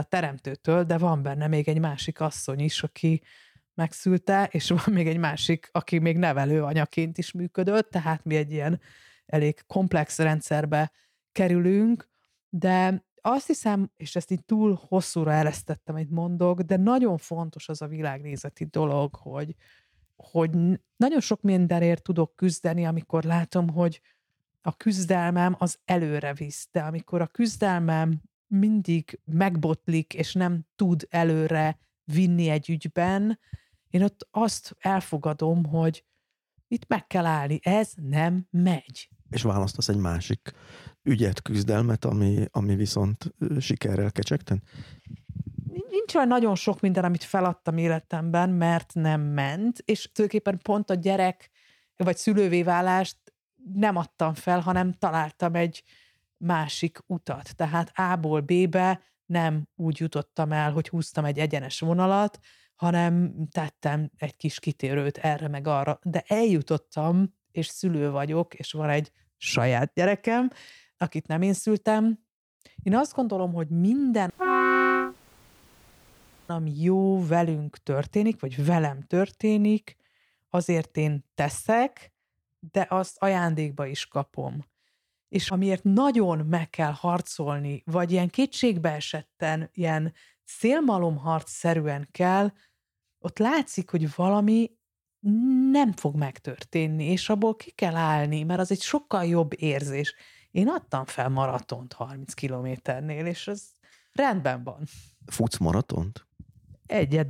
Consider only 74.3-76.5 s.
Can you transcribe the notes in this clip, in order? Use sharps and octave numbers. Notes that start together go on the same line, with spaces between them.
C4 F#4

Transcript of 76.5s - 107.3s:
ami jó velünk történik, vagy velem történik, azért én teszek, de azt ajándékba is kapom. És amiért nagyon meg kell harcolni, vagy ilyen kétségbe esetten, ilyen szélmalomharc szerűen kell, ott látszik, hogy valami nem fog megtörténni, és abból ki kell állni, mert az egy sokkal jobb érzés. Én adtam fel maratont 30 kilométernél, és ez rendben van. Futsz maratont? Egyet